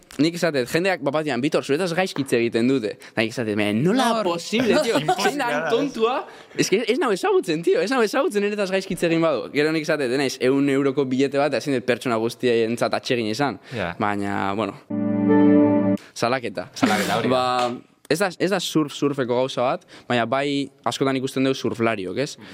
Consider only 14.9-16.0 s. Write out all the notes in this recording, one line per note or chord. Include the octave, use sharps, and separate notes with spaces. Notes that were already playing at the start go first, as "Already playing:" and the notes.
Already playing: A2 G3 D4
A4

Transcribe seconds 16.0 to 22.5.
salaketa. Salaketa hori. Ba, ez da, ez da surf surfeko gauza bat, baina bai askotan ikusten dugu surflariok, ez?